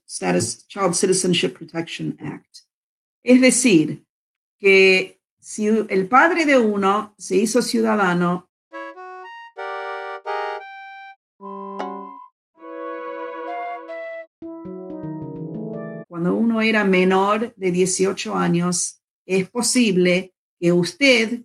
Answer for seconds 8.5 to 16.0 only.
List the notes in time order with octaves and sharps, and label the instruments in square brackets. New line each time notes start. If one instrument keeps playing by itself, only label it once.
[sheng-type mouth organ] E4 C#5 E5
F#4
A#5
G4 A#4 D5 F#5
G4 G#4 A#4 D#5 F#5 A#5
G5
[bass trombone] G3 [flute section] A5 B5 C6
[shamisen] C#4 F#4
[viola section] E4 B4 C#5
[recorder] F5
E5
[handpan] E4
F#3
D#4
D#3
C#3
E3
A3
D5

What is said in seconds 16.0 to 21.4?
cuando uno era menor de 18 años, es posible que usted,